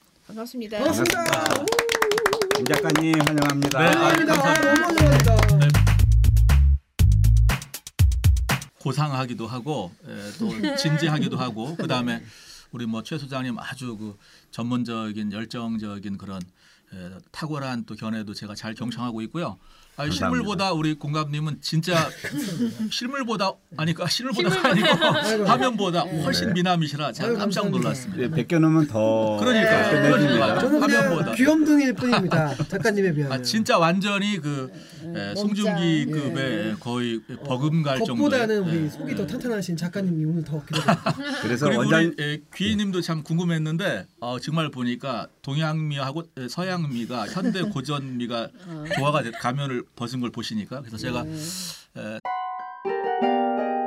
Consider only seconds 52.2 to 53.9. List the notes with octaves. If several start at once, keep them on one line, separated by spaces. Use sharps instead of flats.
F#5 B5 C6
G6
G4 A4 A#4
A#4 F#5
B3 G4 A#4 D5 F5 G5
G#4 D#5 G5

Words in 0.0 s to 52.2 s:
반갑습니다. 반갑습니다. 김 작가님 환영합니다. 네, 환영합니다. 감사합니다. 너무 환영합니다. 고상하기도 하고 에, 또 진지하기도 하고 그 다음에 우리 뭐최 소장님 아주 그 전문적인 열정적인 그런 에, 탁월한 또 견해도 제가 잘 경청하고 있고요. 아. 실물보다 우리 공감님은 진짜 실물보다 아니 까 실물보다가 아니고 화면보다 훨씬 미남이시라 제가 깜짝. 놀랐습니다. 네, 벗겨놓으면 더 그러니까요. 끝내줍니다. 그러니까요. 저는 화면보다. 귀염둥이일 뿐입니다. 작가님에 비하면. 아 진짜 완전히 그 에, 송중기급의 거의 버금갈 정도의 겉보다는 우리 예. 속이 더 탄탄하신 작가님이 오늘 더 기대됩니다. 그래서 그리고 원장 우리 에, 귀인님도 참 궁금했는데 어, 정말 보니까 동양미하고 에, 서양미가 현대 고전미가 조화가 돼- 가면을 벗은 걸 보시니까. 그래서 제가 에,